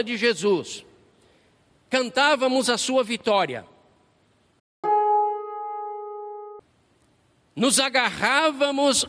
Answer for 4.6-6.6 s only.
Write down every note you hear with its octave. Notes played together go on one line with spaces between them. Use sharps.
G#4 A4 G#5